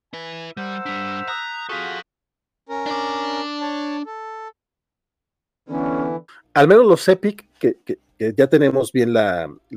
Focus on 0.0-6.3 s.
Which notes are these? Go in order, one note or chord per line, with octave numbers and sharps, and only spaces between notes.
E4 B4 G#5
G3 A#4 C5 F#5 E6 G6
G3 D4 B6 F7
A#5 D#6 F#6
F4 F#4 G#4 A4 F5 F#5 C#6 B6
C#4 A#4
D4 D5
C#5 A5
A4
D3 E3 B3 C#4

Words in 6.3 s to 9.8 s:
al menos los Epic, que, ya tenemos bien la,